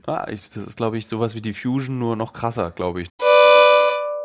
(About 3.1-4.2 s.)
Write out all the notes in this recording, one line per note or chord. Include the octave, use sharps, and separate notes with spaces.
B4 D5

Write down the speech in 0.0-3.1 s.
Ah, ich, das ist, glaube ich, sowas wie die Fusion, nur noch krasser, glaube ich,